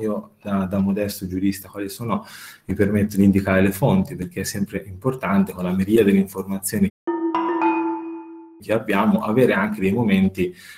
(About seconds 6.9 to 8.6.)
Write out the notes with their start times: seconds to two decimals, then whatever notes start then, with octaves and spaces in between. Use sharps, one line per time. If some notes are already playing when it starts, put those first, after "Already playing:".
7.07 E4
7.35 B5
7.49 E4
7.62 A5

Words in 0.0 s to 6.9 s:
Io da, da, modesto giurista quali sono, mi permetto di indicare le fonti perché è sempre importante con la miriade delle informazioni